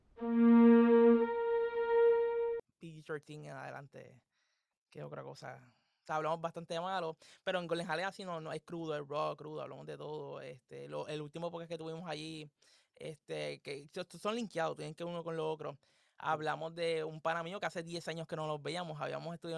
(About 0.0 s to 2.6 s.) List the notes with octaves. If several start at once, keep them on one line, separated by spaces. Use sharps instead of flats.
A#3
A#4